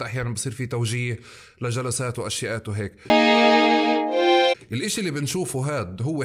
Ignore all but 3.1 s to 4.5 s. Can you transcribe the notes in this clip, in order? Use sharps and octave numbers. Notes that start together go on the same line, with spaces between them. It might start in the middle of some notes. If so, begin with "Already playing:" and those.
Already playing: A#3 D#4 G#4
F4 C5 G5